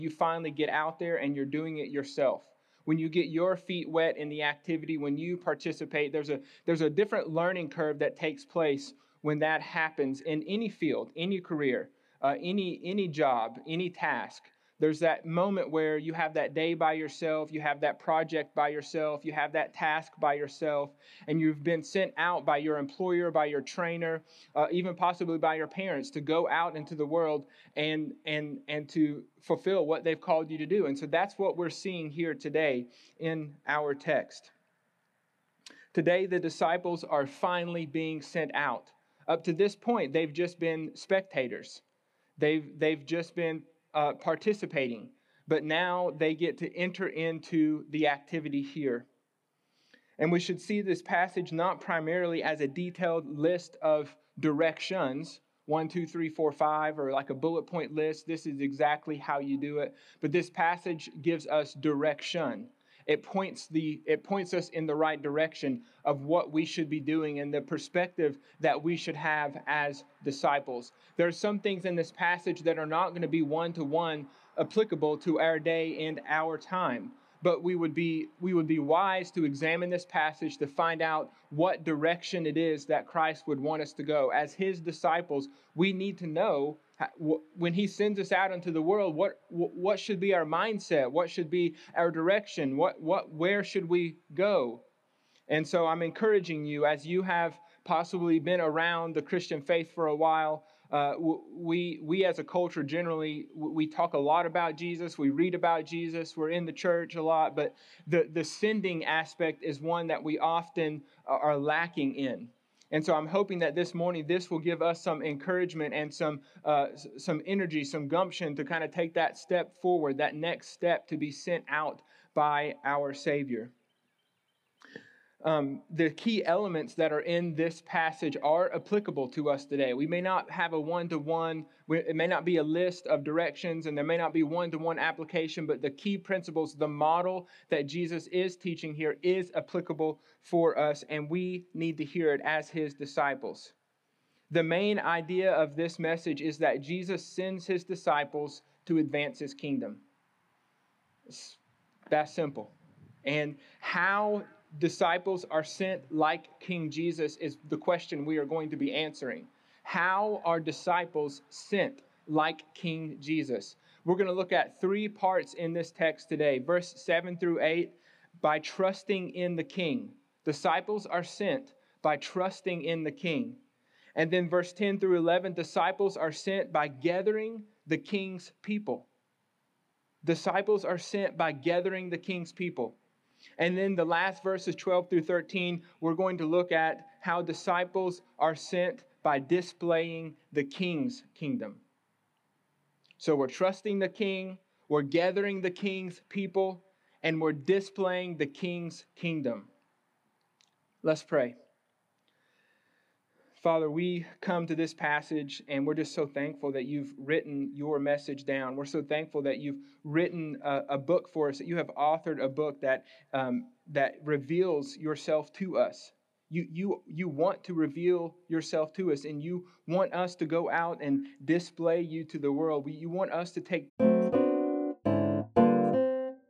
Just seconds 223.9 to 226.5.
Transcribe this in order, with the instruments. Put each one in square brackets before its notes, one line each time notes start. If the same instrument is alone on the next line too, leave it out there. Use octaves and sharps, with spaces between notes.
[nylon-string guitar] F#3 A3 C4
B3 C4 D4 F#4
G#2 D3 C#4 E4
D3 G3 A#3 F4 A4 B4
C4